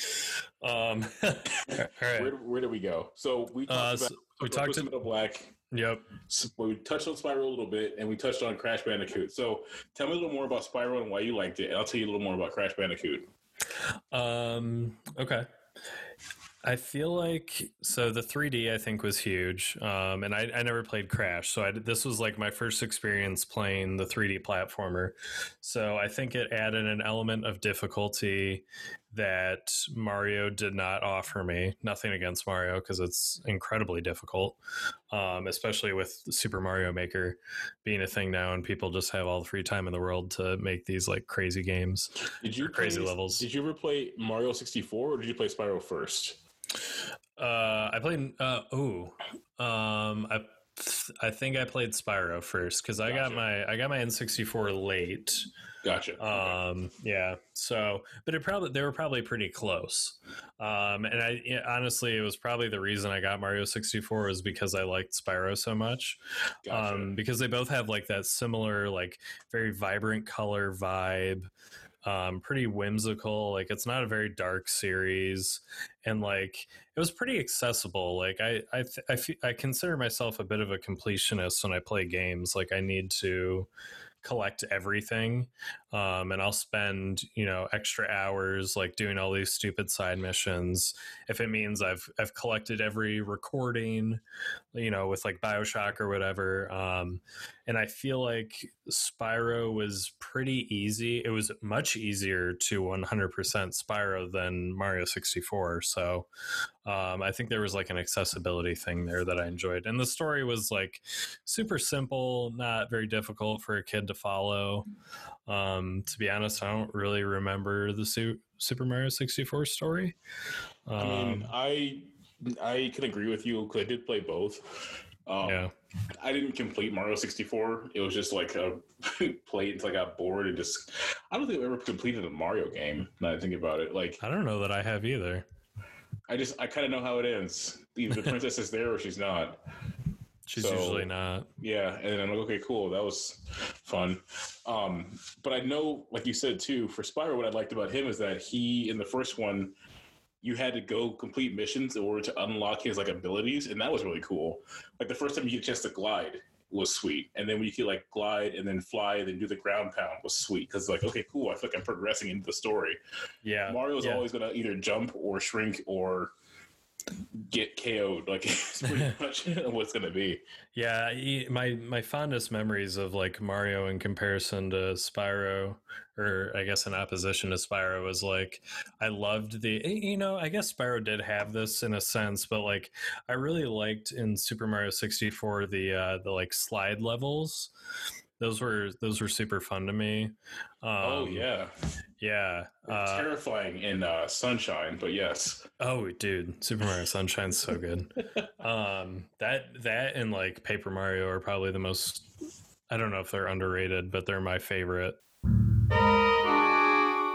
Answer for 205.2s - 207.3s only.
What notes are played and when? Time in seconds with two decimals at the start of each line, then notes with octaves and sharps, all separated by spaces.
205.44 C#2 F#2 A2
205.91 G#3 A#4 C5 D#5 B5
206.45 D4 F#4 G#4 C6 D6